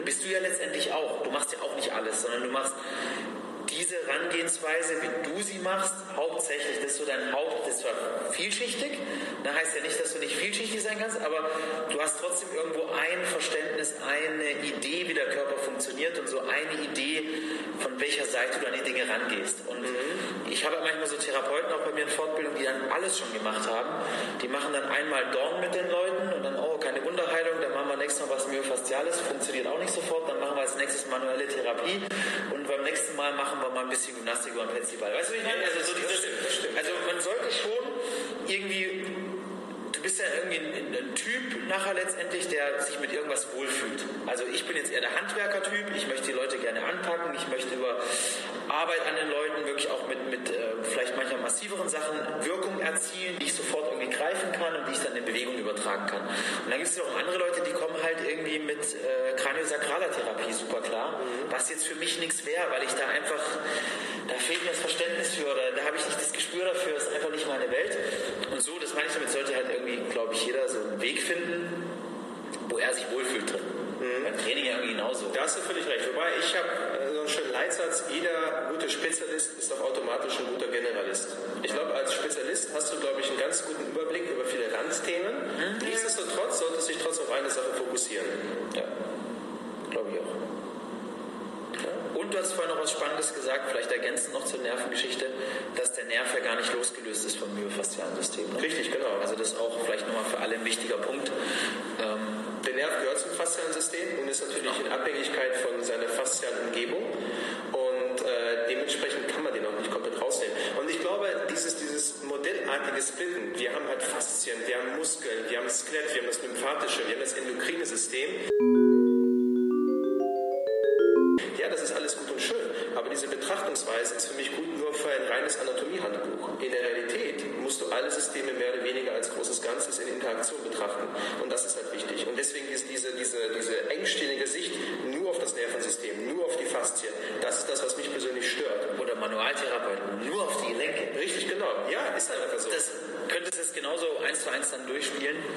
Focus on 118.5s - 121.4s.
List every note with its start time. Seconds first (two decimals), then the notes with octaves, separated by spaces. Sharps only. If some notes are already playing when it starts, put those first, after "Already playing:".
Already playing: G#4
118.60 B3
118.75 F#4
118.92 A#4
119.07 F#4
119.24 B3
119.39 F#4
119.56 F#4
119.71 D4
119.88 C5
120.04 G4
120.20 F5
120.36 C5
120.52 C#5
120.67 A4
120.84 G#4
120.99 F4
121.16 C4